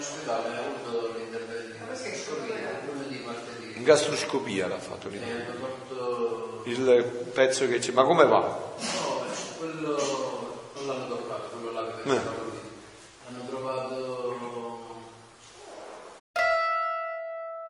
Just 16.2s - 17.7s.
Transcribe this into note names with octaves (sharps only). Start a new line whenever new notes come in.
E5 F5